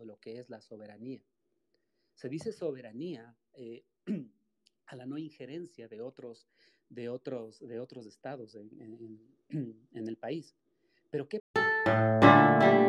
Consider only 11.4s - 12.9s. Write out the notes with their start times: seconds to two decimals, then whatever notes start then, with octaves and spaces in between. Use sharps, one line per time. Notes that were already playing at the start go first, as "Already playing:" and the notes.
11.56 A4
11.86 A2
12.22 A#2 D3 A3 E4
12.60 G3 E4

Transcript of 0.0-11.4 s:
de lo que es la soberanía. Se dice soberanía eh, a la no injerencia de otros, de otros, de otros estados en, en el país. Pero ¿qué